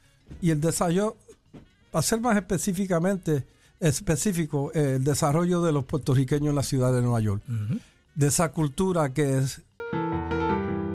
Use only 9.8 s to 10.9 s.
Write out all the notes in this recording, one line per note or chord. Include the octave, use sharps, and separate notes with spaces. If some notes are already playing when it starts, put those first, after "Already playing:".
Already playing: A#4
E3 A4
E2
E3 A#4
A4
G2 G4
E3